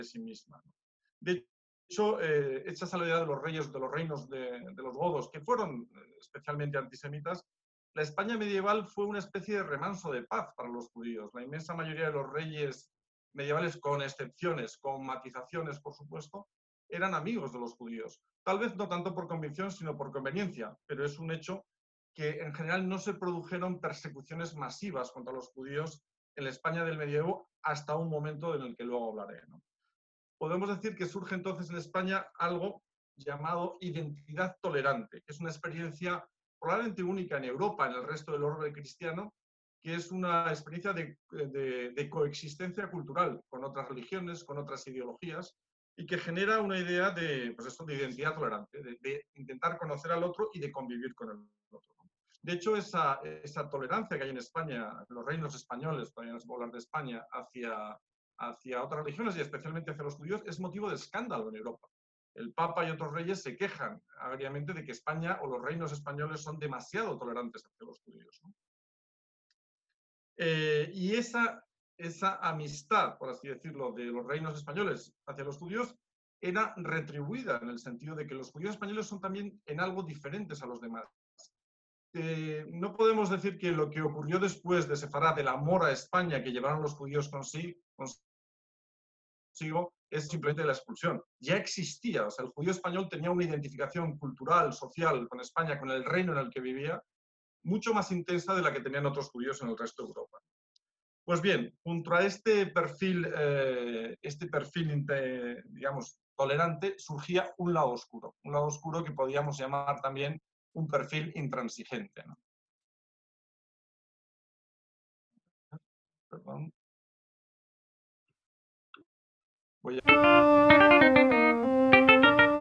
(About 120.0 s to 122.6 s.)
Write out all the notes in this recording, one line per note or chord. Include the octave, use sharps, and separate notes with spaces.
D4 A4
F4
D#4
G4
F4
C4 D#4
D4
A#3 D#4
C4
G4
A4
D4 A#4
A#4